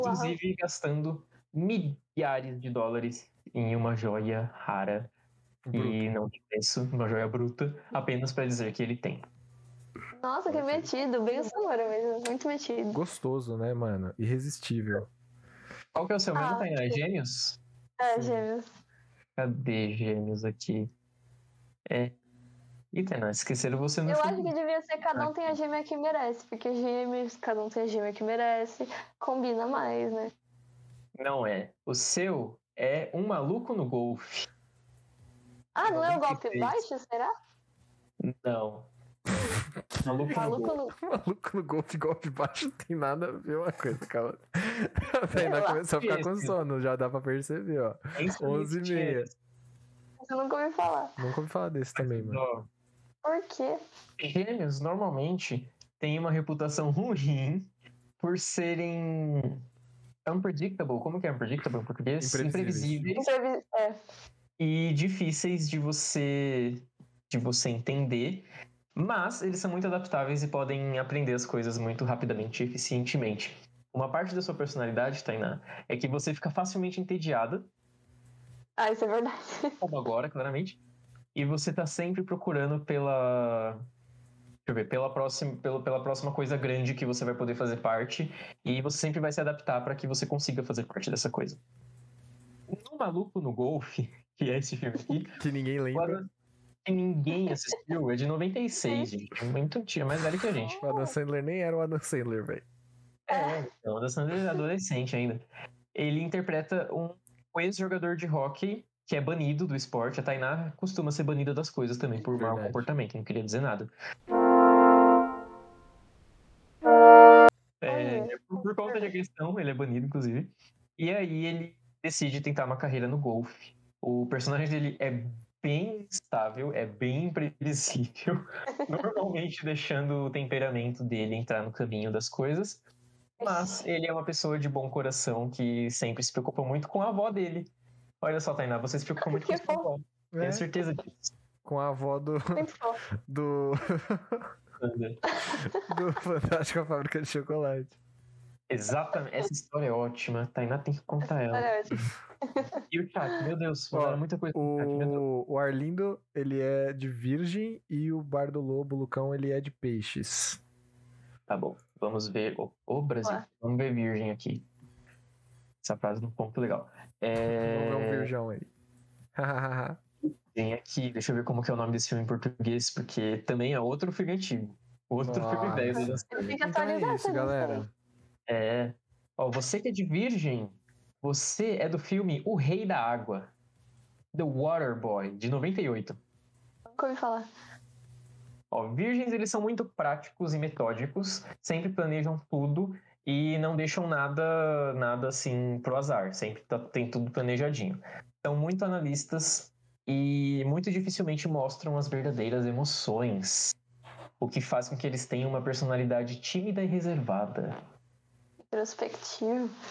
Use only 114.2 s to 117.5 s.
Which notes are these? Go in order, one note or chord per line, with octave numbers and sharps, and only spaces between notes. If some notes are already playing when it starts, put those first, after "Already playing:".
A3 C4 F4 A#4 F5
A#3 D#4 A#4 D5 F5